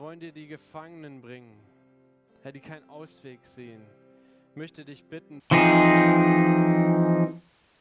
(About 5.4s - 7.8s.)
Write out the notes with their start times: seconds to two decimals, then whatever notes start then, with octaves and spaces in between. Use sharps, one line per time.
5.51 E3 F3 C4 D#4 G#4